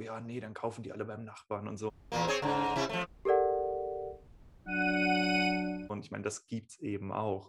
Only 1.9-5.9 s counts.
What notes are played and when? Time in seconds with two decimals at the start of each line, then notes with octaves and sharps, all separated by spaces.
2.12 E2 A#2 A#3
2.27 C4 G#4 C#5
2.42 G#2 C#3
2.76 C3 E4
2.89 F3 A3
3.25 G4 A4 A#4 D5 F#5
4.66 F#3 D4 F#5 D#7